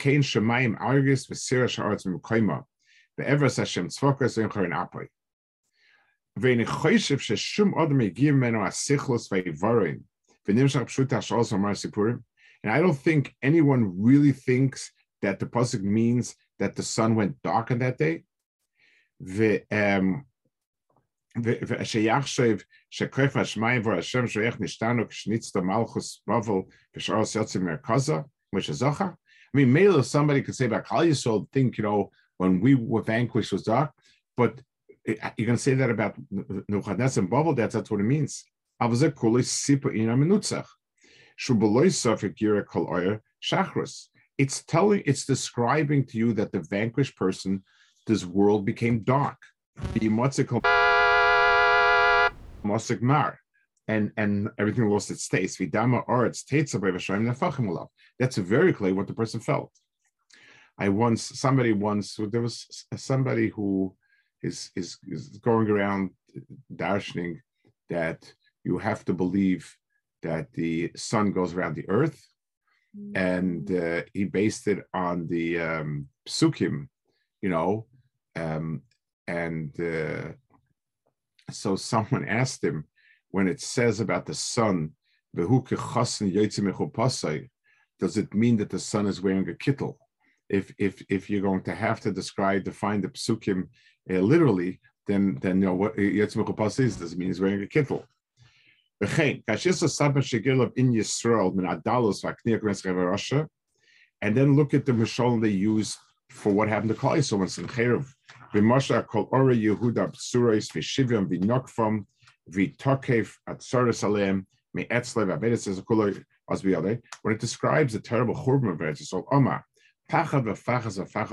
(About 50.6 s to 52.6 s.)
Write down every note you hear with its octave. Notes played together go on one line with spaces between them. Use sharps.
G#4 B4 F5 D6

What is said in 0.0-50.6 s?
al kein shemayim argis v'sira sha'aretz v'mukayma ve'evers Hashem tzvokas v'inchor in apoy. Ve'ini choyshev sheshum odom yigiv meno asichlos ve'ivarin v'nimshach pshuta sh'ol somar sipurim. And I don't think anyone really thinks that the pasuk means that the sun went dark on that day. The, um, שיחשב שכיף השמיים והשם שייך נשתנו כשניצת מלכוס בבל ושאר יוצא מרכזה, כמו שזוכר. I mean, maybe somebody could say about Klal Yisrael, think, you know, when we were vanquished was dark, but you're going to say that about Nebuchadnezzar and Bavel, that's, that's what it means. It's telling, it's describing to you that the vanquished person, this world became dark